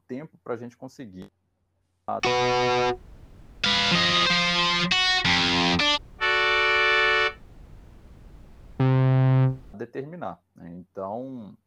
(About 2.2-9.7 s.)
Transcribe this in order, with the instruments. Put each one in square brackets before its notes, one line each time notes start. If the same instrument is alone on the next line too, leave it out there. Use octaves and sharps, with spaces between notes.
[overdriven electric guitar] F#4 B4
[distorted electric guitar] B4 F5
F3 D#5
F3 C5
F#4
F2
D4
[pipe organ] F#4 A4 D5
[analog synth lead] C3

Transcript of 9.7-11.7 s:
determinar. Né? Então,